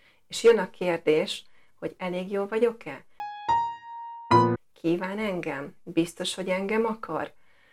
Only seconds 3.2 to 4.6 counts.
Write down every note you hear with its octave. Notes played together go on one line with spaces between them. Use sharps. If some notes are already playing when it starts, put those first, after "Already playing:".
Already playing: G#5
A#5
A#2 F3 B3 B5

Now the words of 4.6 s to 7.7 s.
Kíván engem? Biztos, hogy engem akar?